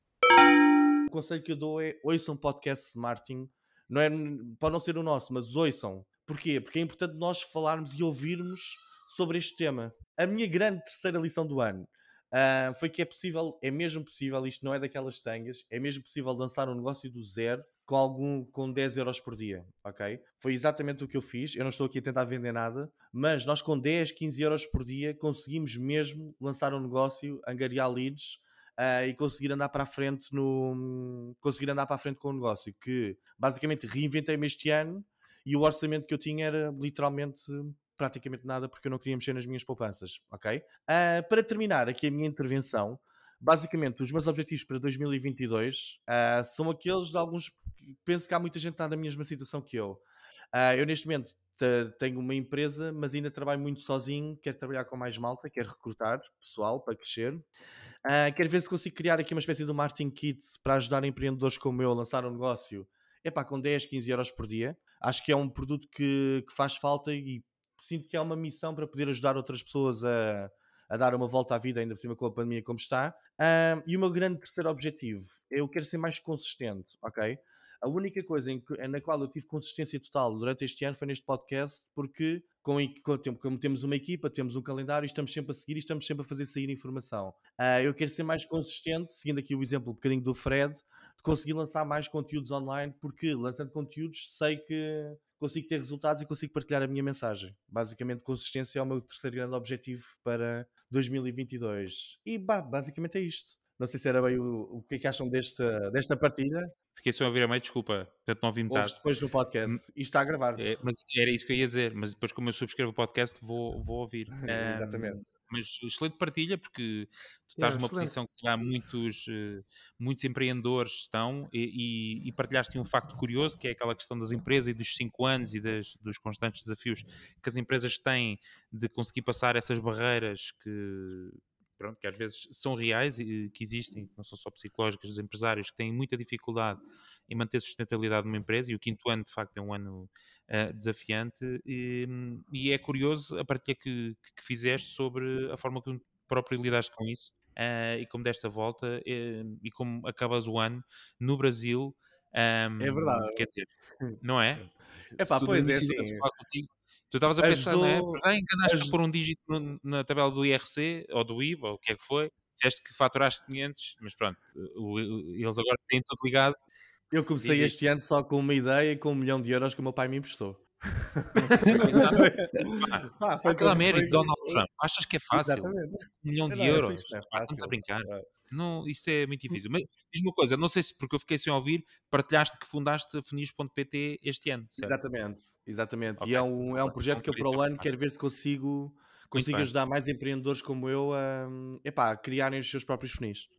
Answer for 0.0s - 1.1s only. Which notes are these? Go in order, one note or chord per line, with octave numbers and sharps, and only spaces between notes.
B4
F4
D4